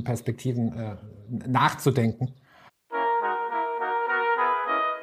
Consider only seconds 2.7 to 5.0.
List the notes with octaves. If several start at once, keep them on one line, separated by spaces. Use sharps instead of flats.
A#3 C#4 E4 A#4
G#3 D#4 F#4 A#4
A#3 E4 A#4
A#3 D#4 F#4 A#4
B3 F#4 A#4
B3 E4 G#4 B4
A#3 C#4 E4 B4 D#5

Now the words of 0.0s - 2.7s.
Perspektiven äh, nachzudenken.